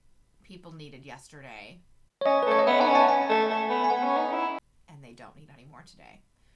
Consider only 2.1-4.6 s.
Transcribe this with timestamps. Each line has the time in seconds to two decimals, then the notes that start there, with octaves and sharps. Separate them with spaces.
2.21 C#5
2.26 C#4 D#5
2.43 B4
2.47 A3 C#5
2.59 D#5
2.67 B3 E5
2.81 D#4 F#5
2.88 C#4
2.95 A5
3.09 G#5
3.30 A3
3.50 A3
3.70 B3
3.84 G#5
3.90 B3 F#5
4.03 C#4
4.17 D#4
4.32 E4